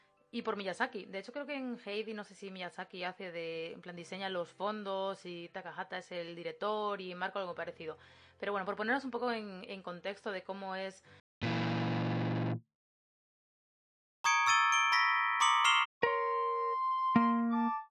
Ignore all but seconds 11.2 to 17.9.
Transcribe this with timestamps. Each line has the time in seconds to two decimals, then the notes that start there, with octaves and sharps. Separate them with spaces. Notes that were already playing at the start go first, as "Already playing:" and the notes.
11.43 A#2 E3
14.24 A#5 C#6 D#6 G#6 C#7 D7
14.46 C#6 E6 A6 D#7 G7
14.72 D7 G7
14.92 B5 C#6 E6 A#6 B6
15.40 A#5 C6 D6 D#6 C#7 F#7
15.65 C#6 F6 C7 E7 F7 G7
16.03 A#4 C#5 C6
17.16 A#3
17.51 A5 D6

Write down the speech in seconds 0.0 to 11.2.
y por Miyazaki. De hecho, creo que en Heidi, no sé si Miyazaki hace de, en plan, diseña los fondos y Takahata es el director y Marco algo parecido. Pero bueno, por ponernos un poco en, en contexto de cómo es